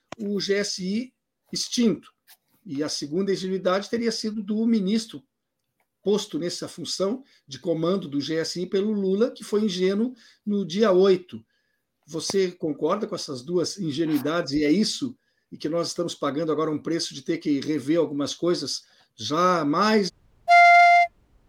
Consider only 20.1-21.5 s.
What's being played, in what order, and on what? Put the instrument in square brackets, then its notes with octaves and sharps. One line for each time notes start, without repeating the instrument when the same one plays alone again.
[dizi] F5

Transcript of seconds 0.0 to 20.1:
o GSI extinto. E a segunda ingenuidade teria sido do ministro posto nessa função de comando do GSI pelo Lula, que foi ingênuo no dia 8. Você concorda com essas duas ingenuidades e é isso e que nós estamos pagando agora um preço de ter que rever algumas coisas já mais